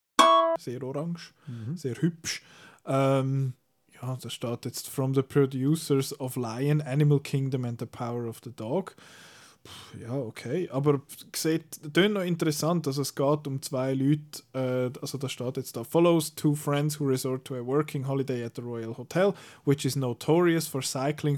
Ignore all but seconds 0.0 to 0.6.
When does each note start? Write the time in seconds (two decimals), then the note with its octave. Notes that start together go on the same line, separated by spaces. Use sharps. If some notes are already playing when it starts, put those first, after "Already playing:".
0.19 E4 C#6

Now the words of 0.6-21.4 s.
Sehr orange, sehr hübsch. Ähm, ja, da steht jetzt From the Producers of Lion, Animal Kingdom and the Power of the Dog. Puh, Ja, okay. Aber sieht noch interessant. Also es geht um zwei Leute, äh, also da steht jetzt da, follows two friends who resort to a working holiday at the Royal Hotel, which is notorious for cycling